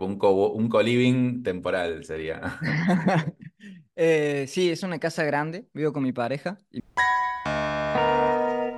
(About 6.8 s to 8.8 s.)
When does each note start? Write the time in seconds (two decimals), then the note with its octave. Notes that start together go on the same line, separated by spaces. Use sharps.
6.97 F#5 B5 G#6 A#6
7.45 D2 D#5
7.95 B3 A#4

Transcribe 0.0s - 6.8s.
un co, un co-living temporal sería. Eh, sí, es una casa grande, vivo con mi pareja y